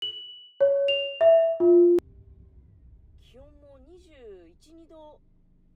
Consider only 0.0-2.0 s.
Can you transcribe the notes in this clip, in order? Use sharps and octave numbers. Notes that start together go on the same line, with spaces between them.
F#7
C#5
F7
E5
F4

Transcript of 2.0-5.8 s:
気温も212度